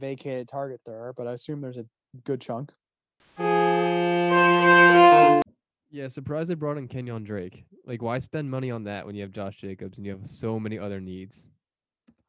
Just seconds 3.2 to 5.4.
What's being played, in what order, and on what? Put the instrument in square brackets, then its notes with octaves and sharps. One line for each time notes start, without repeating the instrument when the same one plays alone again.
[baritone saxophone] F3 [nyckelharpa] G#4
[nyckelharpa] C5
C5
F4
[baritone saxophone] D#3
D3